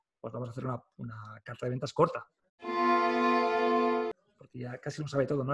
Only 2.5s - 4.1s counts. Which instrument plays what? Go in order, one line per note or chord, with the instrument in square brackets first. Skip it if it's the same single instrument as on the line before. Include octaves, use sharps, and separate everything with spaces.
[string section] B3 F4 A4